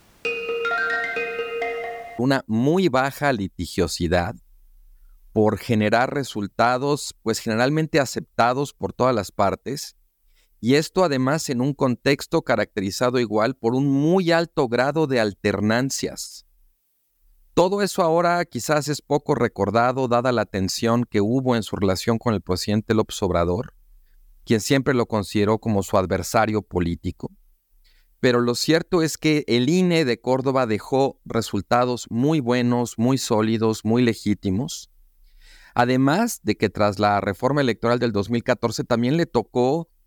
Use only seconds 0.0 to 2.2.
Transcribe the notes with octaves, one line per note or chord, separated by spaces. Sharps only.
A#4 D#7
A#4
F6
F5
G6
F5 A#6
C7
A#4 D#7
A#4
F5 C7
F5